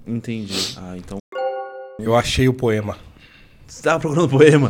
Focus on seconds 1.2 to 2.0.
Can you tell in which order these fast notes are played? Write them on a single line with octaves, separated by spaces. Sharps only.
G4 C5 G5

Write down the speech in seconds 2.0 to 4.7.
Eu achei o poema. Você tava procurando poema?